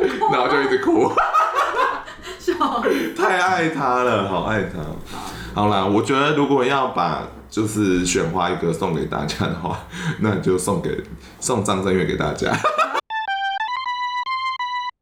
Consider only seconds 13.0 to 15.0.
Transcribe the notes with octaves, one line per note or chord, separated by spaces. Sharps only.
A5
G5
A5
B5
C6
B5
C6
B5